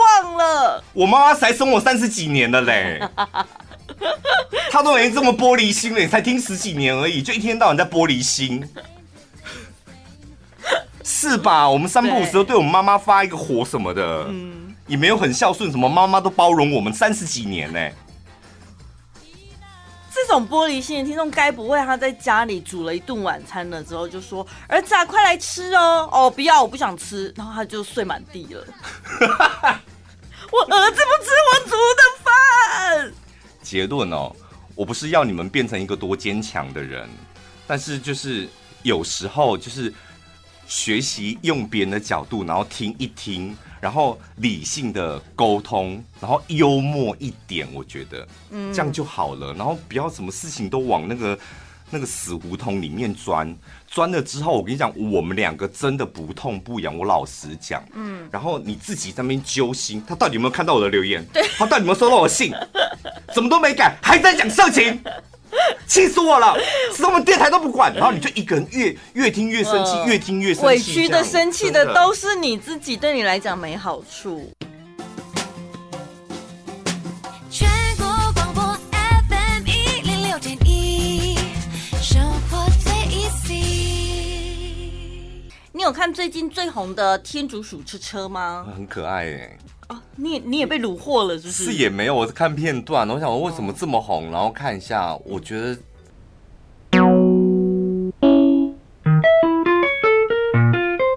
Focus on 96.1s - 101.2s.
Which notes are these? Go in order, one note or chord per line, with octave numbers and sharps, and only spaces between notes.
F#3 B3
C#4 E4
D#3
E5
E4
F4
C#5
A4
A#4
A#2
F4
C5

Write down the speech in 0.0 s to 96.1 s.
望了。我妈妈才生我三十几年了嘞，她都已经这么玻璃心了，你才听十几年而已，就一天到晚在玻璃心，是吧？我们三不五时都对我们妈妈发一个火什么的，嗯，也没有很孝顺，什么妈妈都包容我们三十几年呢。这种玻璃心的听众，该不会他在家里煮了一顿晚餐了之后，就说：“儿子啊，快来吃哦！”哦，不要，我不想吃，然后他就睡满地了。我儿子不吃我煮的饭。结论哦，我不是要你们变成一个多坚强的人，但是就是有时候就是学习用别人的角度，然后听一听。然后理性的沟通，然后幽默一点，我觉得，嗯，这样就好了。然后不要什么事情都往那个那个死胡同里面钻，钻了之后，我跟你讲，我们两个真的不痛不痒。我老实讲，嗯。然后你自己在那边揪心，他到底有没有看到我的留言？对，他到底有没有收到我信？怎么都没改，还在讲色情。气死我了！我们电台都不管，然后你就一个人越越听越生气，呃、越听越生气。委屈的、生气的都是你自己，对你来讲没好处。全国广播 FM 一零六点一，生活最 easy。你有看最近最红的天竺鼠车车吗？很可爱耶。哦，你也你也被虏获了，是不是？是也没有，我是看片段，我想我为什么这么红，然后看一下，我觉得